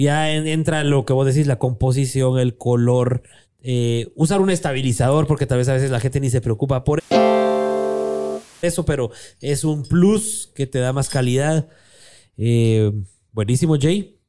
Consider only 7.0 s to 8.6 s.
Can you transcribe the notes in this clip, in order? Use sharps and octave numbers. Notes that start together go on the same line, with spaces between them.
D2 A3 G4 C5 F5